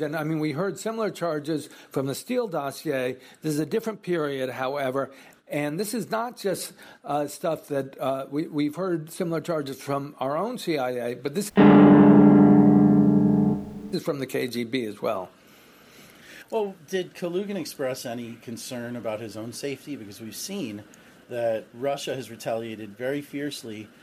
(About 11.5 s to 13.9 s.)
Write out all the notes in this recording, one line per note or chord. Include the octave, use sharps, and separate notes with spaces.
F#2 D3 G3 G#3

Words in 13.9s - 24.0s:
is from the KGB as well. Well, did Kalugin express any concern about his own safety? Because we've seen that Russia has retaliated very fiercely